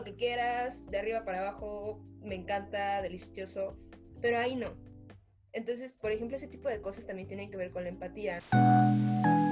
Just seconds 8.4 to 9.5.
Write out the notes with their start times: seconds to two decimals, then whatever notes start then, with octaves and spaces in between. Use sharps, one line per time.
8.52 B2 G#3 B3 D4 F#5
9.24 E3 B3 D4 G#5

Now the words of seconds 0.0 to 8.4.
que quieras, de arriba para abajo, me encanta, delicioso, pero ahí no. Entonces, por ejemplo, ese tipo de cosas también tienen que ver con la empatía,